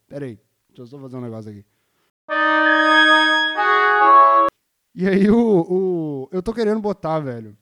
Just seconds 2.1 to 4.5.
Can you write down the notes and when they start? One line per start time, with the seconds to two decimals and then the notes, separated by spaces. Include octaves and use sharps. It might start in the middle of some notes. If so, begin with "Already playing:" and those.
2.30 D#4 D5
2.66 G#6
3.57 F#4 G#4
4.01 E4 C#5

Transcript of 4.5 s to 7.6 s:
E aí o, o eu tô querendo botar, velho.